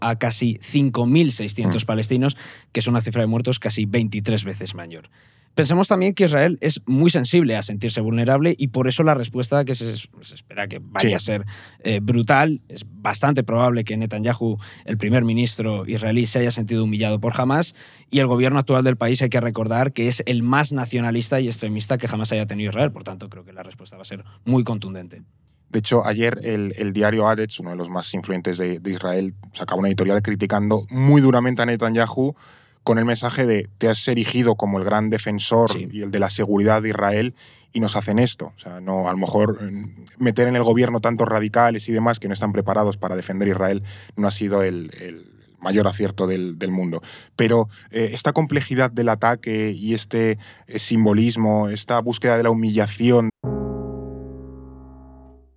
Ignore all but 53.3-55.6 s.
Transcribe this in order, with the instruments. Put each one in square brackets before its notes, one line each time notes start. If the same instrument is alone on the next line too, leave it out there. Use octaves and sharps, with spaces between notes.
[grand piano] C2 G#3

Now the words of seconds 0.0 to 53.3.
a casi 5.600 mm. palestinos, que es una cifra de muertos casi 23 veces mayor. Pensemos también que Israel es muy sensible a sentirse vulnerable y por eso la respuesta que se, espera que vaya a ser eh, brutal. Es bastante probable que Netanyahu, el primer ministro israelí, se haya sentido humillado por Hamas y el gobierno actual del país hay que recordar que es el más nacionalista y extremista que jamás haya tenido Israel. Por tanto, creo que la respuesta va a ser muy contundente. De hecho, ayer el, diario Haaretz, uno de los más influyentes de, de Israel, sacaba una editorial criticando muy duramente a Netanyahu con el mensaje de te has erigido como el gran defensor y el de la seguridad de Israel y nos hacen esto. O sea, no, a lo mejor mm, meter en el gobierno tantos radicales y demás que no están preparados para defender Israel no ha sido el, mayor acierto del, mundo. Pero eh, esta complejidad del ataque y este eh, simbolismo, esta búsqueda de la humillación